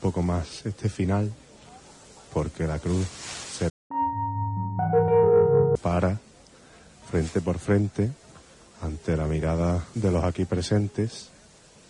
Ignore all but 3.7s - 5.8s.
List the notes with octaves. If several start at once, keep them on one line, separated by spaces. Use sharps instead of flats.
C#4 A#5
G#2
G#2
F#3
E3 F#5
A#4
F#2
A#4
G#3 G#4
C#3